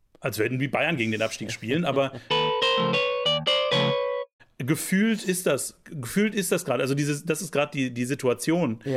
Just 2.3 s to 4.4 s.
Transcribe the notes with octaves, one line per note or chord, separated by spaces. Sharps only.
D#2 A4 B4
A#4 C5
C#3 F3 A3
B4 C#5
D#2 D5
C5 D5
C#3 F3 A3 B4 C#5